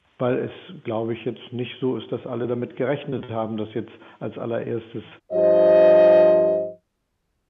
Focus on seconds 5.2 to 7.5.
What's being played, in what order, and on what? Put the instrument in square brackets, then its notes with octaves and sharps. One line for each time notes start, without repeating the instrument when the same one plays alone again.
[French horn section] G2 F3 G4 C5 D#5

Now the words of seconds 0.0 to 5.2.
Weil es, glaube ich, jetzt nicht so ist, dass alle damit gerechnet haben, dass jetzt als allererstes